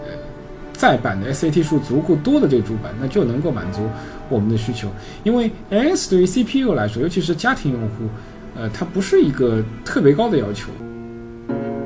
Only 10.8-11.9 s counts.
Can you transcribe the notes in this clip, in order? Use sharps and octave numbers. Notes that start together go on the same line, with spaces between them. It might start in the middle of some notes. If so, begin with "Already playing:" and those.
Already playing: A#2
A#2 C#3